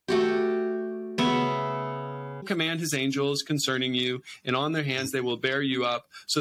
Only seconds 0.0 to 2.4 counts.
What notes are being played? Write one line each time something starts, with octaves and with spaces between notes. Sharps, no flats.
A3 F#4 G4
C#3 B3 E5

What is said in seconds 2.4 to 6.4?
command his angels concerning you, and on their hands they will bear you up so